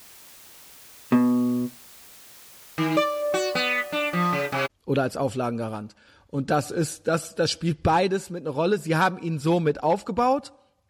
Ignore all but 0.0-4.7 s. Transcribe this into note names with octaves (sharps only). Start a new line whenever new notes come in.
B2
D#3
D5
F#4
B3
D4
F3
C#3
C3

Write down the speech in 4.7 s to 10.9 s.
oder als Auflagengarant. Und das ist, das, das spielt beides mit einer Rolle. Sie haben ihn so mit aufgebaut